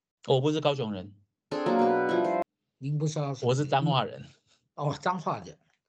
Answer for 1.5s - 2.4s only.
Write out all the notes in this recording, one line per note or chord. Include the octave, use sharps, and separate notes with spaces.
C4 D4 G#4 A4
F#3 A#3
B2 B4
F3 G3 E4
C5